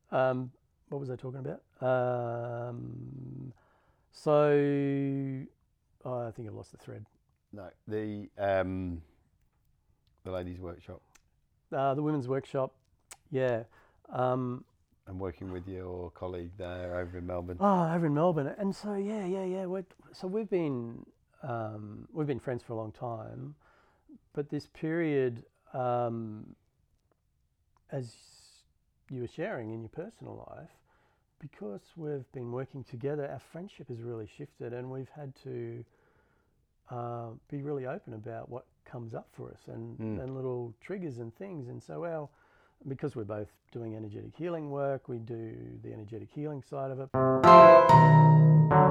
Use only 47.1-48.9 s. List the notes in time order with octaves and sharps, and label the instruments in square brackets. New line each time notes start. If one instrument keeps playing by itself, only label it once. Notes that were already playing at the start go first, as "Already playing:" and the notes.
[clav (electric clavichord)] C3
[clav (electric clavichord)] F3 G4 [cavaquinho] C5 E5
[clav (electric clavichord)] E4 B4
[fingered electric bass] B2 D#3 [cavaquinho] A#5
[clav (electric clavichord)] D3 F#3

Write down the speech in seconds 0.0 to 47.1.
Um, what was I talking about? Um, so, oh, I think I've lost the thread. No. The um, the ladies' workshop. Uh, the women's workshop, yeah. Um, I'm working with your colleague there over in Melbourne. Oh, over in Melbourne, and so yeah, yeah, yeah. We're, so we've been um, we've been friends for a long time, but this period, um, as you were sharing in your personal life, because we've been working together, our friendship has really shifted, and we've had to uh, be really open about what comes up for us and, Mm. and little triggers and things. And so our because we're both doing energetic healing work, we do the energetic healing side of it,